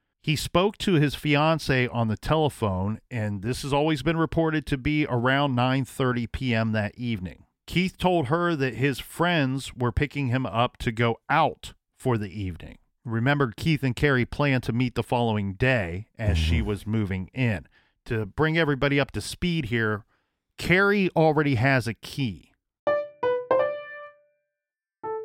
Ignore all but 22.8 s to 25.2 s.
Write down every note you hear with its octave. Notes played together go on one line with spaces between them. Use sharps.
D5
B4
C5
D5
A4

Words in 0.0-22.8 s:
He spoke to his fiancee on the telephone, and this has always been reported to be around 9:30 p.m. that evening. Keith told her that his friends were picking him up to go out for the evening. Remember, Keith and Carrie planned to meet the following day as she mm-hmm. was moving in. To bring everybody up to speed here, Carrie already has a key